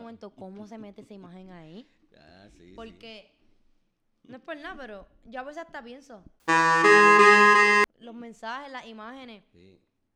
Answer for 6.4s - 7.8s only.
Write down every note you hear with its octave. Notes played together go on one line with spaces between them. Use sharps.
E3
G#3
G#3
G#3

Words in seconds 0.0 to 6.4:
momento cómo se mete esa imagen ahí. Ah, sí, sí. Porque, no es por nada, pero yo a veces hasta pienso,